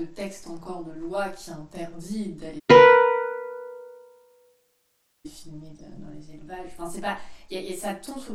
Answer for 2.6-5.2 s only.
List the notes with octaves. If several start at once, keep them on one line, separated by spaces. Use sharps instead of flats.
A#4 B4